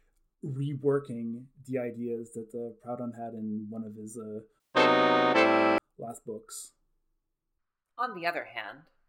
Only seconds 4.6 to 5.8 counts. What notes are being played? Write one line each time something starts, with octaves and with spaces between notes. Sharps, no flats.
C3 F#3 B3 D#4 A4 C5
A2 G3 C4 E4 A4 C5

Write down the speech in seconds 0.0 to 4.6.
reworking the ideas that uh, Proudhon had in one of his uh,